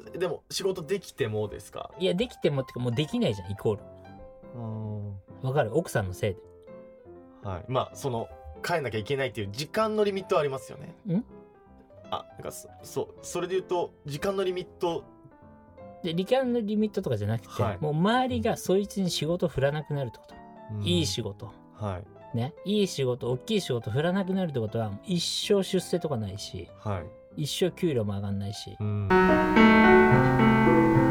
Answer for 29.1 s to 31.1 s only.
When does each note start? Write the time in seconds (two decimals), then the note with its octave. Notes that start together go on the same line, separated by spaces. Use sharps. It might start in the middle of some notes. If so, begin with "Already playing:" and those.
Already playing: F#3
29.29 D#4
29.56 A3
29.84 F#4
30.11 C3
30.39 A3
30.66 E3
30.95 C3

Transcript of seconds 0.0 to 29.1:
でも仕事できてもですか？いやできてもってかもうできないじゃんイコール。うん。わかる？奥さんのせいで。はい。まあその帰んなきゃいけないっていう時間のリミットはありますよね。ん？あなんかそそうそれで言うと時間のリミットで時間のリミットとかじゃなくて、はい。もう周りがそいつに仕事を振らなくなるってこと。うん。いい仕事。はい。ね、いい仕事大きい仕事振らなくなるってことは一生出世とかないしはい。一生給料も上がんないし、うん。